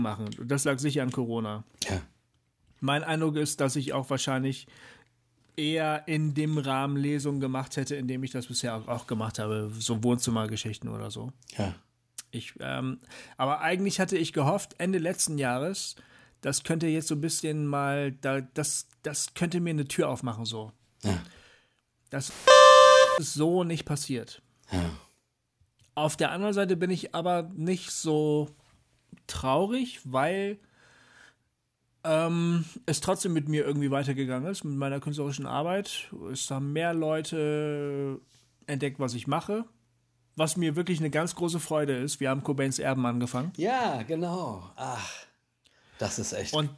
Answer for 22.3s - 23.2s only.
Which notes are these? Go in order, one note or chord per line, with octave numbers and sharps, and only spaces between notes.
C5 D5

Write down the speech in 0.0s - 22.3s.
machen. Das lag sicher an Corona. ja. Mein Eindruck ist, dass ich auch wahrscheinlich eher in dem Rahmen Lesungen gemacht hätte, in dem ich das bisher auch, gemacht habe. So Wohnzimmergeschichten oder so. Ja. Ich, ähm, aber eigentlich hatte ich gehofft, Ende letzten Jahres, das könnte jetzt so ein bisschen mal, da, das, das könnte mir eine Tür aufmachen, so. Ja. Das